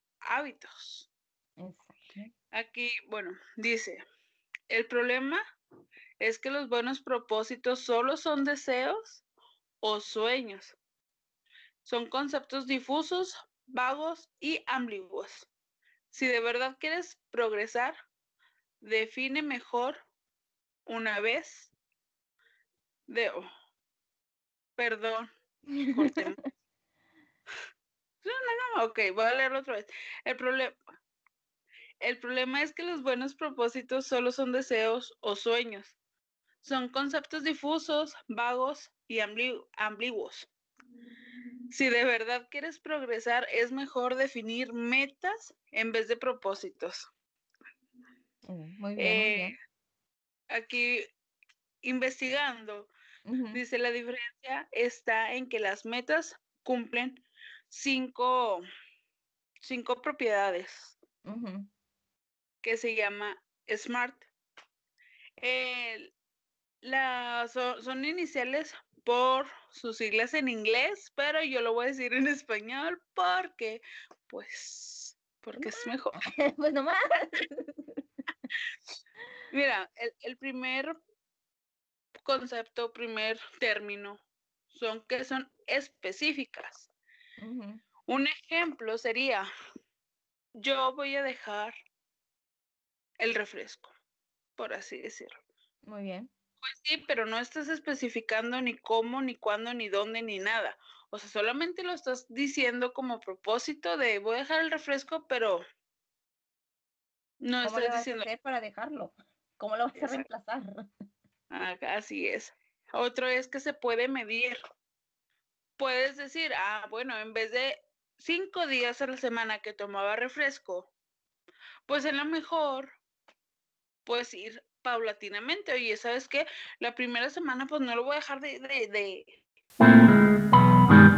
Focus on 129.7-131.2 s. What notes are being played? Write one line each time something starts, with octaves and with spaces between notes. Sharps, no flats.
A#2 A3 A#3 C4 E4
D2 G#3
B1 E2 B3 B5
G2 B2 D#3 G3 G#3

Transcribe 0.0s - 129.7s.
hábitos. Exacto. Aquí, bueno, dice, el problema es que los buenos propósitos solo son deseos o sueños. Son conceptos difusos, vagos y ambiguos. Si de verdad quieres progresar, define mejor una vez de, oh, perdón, cortemos. No, no, no, ok, voy a leerlo otra vez. El problema, el problema es que los buenos propósitos solo son deseos o sueños. Son conceptos difusos, vagos y ambiguos. Si de verdad quieres progresar, es mejor definir metas en vez de propósitos. Mm, muy bien, muy bien. Eh, aquí, investigando, Dice, la diferencia está en que las metas cumplen cinco, cinco propiedades que se llama SMART. son, iniciales por sus siglas en inglés, pero yo lo voy a decir en español porque, pues, porque es mejor. pues nomás. Mira, el, el primer concepto, primer término, son que son específicas. Un ejemplo sería, yo voy a dejar el refresco, por así decirlo. Muy bien. Pues sí, pero no estás especificando ni cómo, ni cuándo, ni dónde, ni nada. O sea, solamente lo estás diciendo como propósito de voy a dejar el refresco, pero no estás diciendo. para dejarlo? ¿Cómo lo vas a reemplazar? Así es. Otro es que se puede medir. Puedes decir, ah, bueno, en vez de cinco días a la semana que tomaba refresco, pues en lo mejor puedes ir paulatinamente. Oye, ¿sabes qué? La primera semana pues no lo voy a dejar de, de,